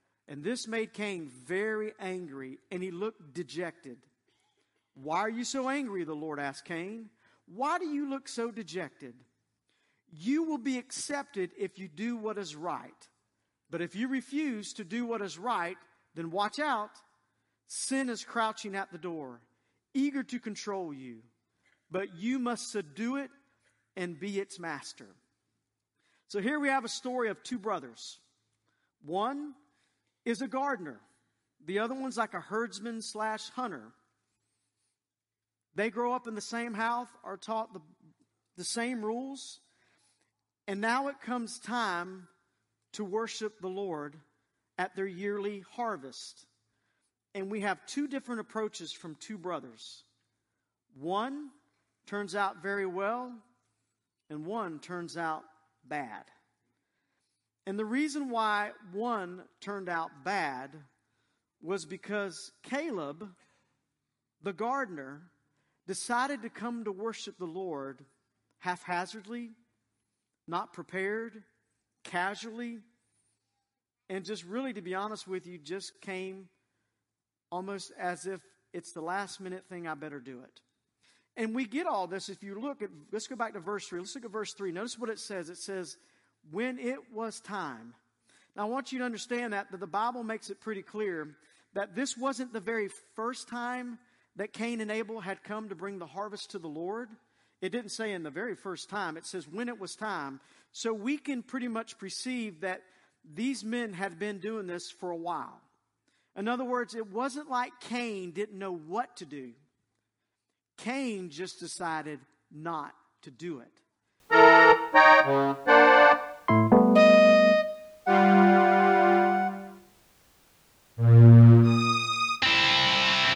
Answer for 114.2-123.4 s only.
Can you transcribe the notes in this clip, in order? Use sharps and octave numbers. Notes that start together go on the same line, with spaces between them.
E3 A4 A#4 A#5
D#4 C#5 G5 A#5
C#3
A#3 D4 C5 D5 F#5
A2 E4 C6
G3 A3 B3
D#5
G3 F4 F#5
A#2
D#6
C4 E4